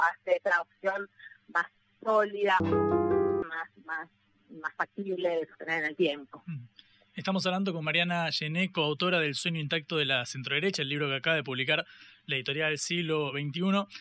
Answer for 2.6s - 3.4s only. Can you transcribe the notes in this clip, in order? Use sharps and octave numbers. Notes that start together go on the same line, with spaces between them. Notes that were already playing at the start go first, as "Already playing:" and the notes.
Already playing: G2 E3
G#4
F4
G4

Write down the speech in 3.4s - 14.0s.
más, más, más factible de sostener en el tiempo. Mm. Estamos hablando con Mariana Geneco, autora del Sueño Intacto de la Centroderecha, el libro que acaba de publicar la editorial del siglo XXI.